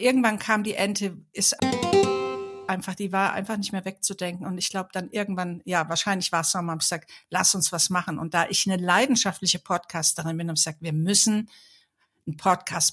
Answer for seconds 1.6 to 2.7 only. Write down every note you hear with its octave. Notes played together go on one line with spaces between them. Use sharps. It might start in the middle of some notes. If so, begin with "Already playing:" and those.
C4
B3
F4
G4
C4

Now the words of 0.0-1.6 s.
irgendwann kam die Ente, ist